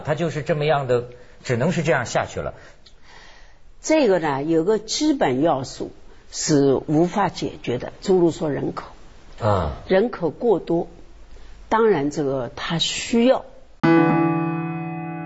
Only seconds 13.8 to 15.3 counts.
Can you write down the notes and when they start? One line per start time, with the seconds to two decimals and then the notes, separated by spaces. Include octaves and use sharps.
13.83 E3
13.97 D3
14.10 E3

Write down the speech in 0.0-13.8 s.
它就是这么样的，只能是这样下去了。这个呢，有个基本要素是无法解决的，诸如说人口啊，人口过多。当然，这个它需要